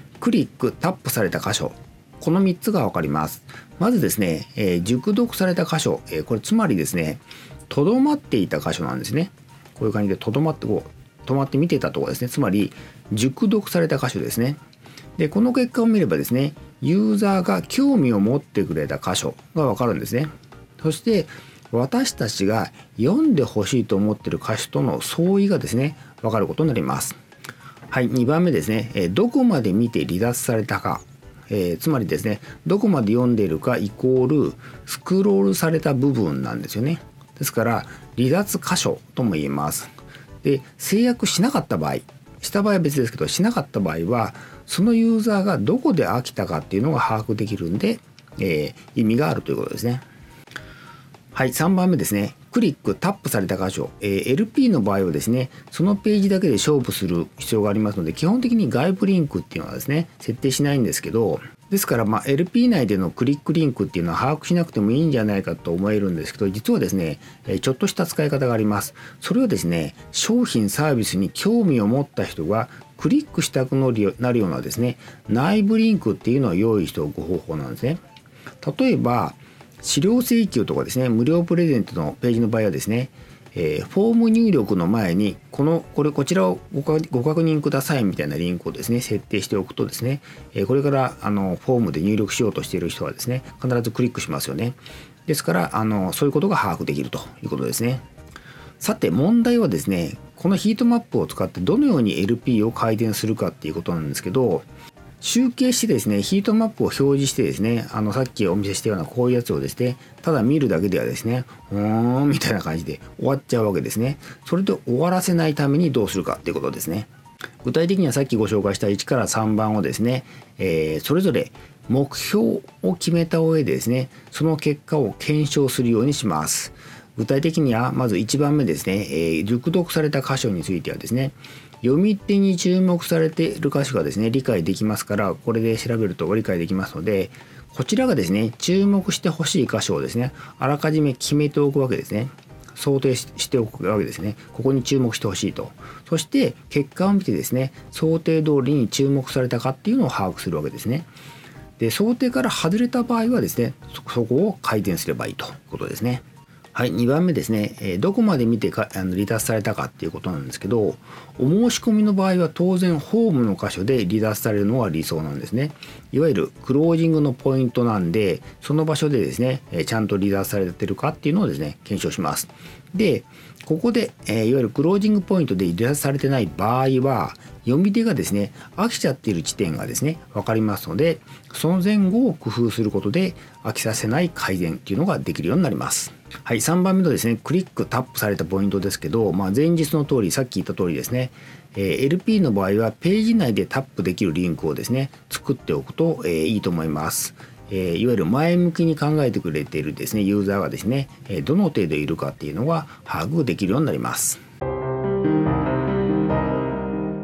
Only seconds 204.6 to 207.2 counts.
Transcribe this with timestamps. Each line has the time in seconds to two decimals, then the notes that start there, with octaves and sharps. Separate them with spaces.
204.61 C2 G4 C5
204.82 C3
205.04 G3
205.24 D#3
205.46 C2
205.66 C3
205.88 G3
206.09 D#3
206.29 C2 A#4 D#5
206.51 C3
206.72 G3
206.93 D#3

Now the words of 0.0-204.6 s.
クリック、タップされた箇所。この3つが分かります。まずですね、えー、熟読された箇所。えこれつまりですね、とどまっていた箇所なんですね。こういう感じでとどまってこう止まって見ていたところですね。つまり熟読された箇所ですね。でこの結果を見ればですねユーザーが興味を持ってくれた箇所がわかるんですね。そして私たちが読んでほしいと思っている箇所との相違がですね分かることになります。はい、2番目ですね、えどこまで見て離脱されたか、えー、つまりですねどこまで読んでいるかイコールスクロールされた部分なんですよね。ですから離脱箇所とも言えます。で制約しなかった場合した場合は別ですけどしなかった場合はそのユーザーがどこで飽きたかっていうのが把握できるんで、えー、意味があるということですね。はい、3番目ですね。クリック、タップされた箇所、えー、LP の場合はですね、そのページだけで勝負する必要がありますので、基本的に外部リンクっていうのはですね、設定しないんですけど、ですから、ま、LP 内でのクリックリンクっていうのは把握しなくてもいいんじゃないかと思えるんですけど、実はですね、ちょっとした使い方があります。それはですね、商品サービスに興味を持った人がクリックしたくなるようなですね、内部リンクっていうのを用意しておく方法なんですね。例えば、資料請求とかですね無料プレゼントのページの場合はですね、えー、フォーム入力の前にこのこれこちらをご確認くださいみたいなリンクをですね設定しておくとですね、えー、これからあのフォームで入力しようとしている人はですね必ずクリックしますよね。ですからあのそういうことが把握できるということですね。さて問題はですねこのヒートマップを使ってどのように LP を改善するかっていうことなんですけど 集計してですねヒートマップを表示してですねあのさっきお見せしたようなこういうやつをですねただ見るだけではですねうーんみたいな感じで終わっちゃうわけですね。それで終わらせないためにどうするかっていうことですね。具体的にはさっきご紹介した1から3番をですね、えー、それぞれ目標を決めた上でですねその結果を検証するようにします。具体的にはまず1番目ですね、えー、熟読された箇所についてはですね 読み手に注目されている箇所がですね理解できますからこれで調べると理解できますのでこちらがですね注目してほしい箇所をですねあらかじめ決めておくわけですね。想定しておくわけですね。ここに注目してほしいと。そして結果を見てですね想定通りに注目されたかっていうのを把握するわけですね。で想定から外れた場合はですねそこを改善すればいいということですね。はい、2番目ですね、え、どこまで見てかあの離脱されたかっていうことなんですけど お申し込みの場合は当然ホームの箇所で離脱されるのが理想なんですね。いわゆるクロージングのポイントなんでその場所でですね、え、ちゃんと離脱されてるかっていうのをですね検証します。でここで、え、いわゆるクロージングポイントで離脱されてない場合は読み手がですね飽きちゃっている地点がですね分かりますのでその前後を工夫することで飽きさせない改善っていうのができるようになります はい、3番目のですねクリックタップされたポイントですけど、まあ、前日の通りさっき言った通りですね、え、LP の場合はページ内でタップできるリンクをですね作っておくと、え、いいと思います。えー、いわゆる前向きに考えてくれているですねユーザーがですね、えどの程度いるかっていうのが把握できるようになります。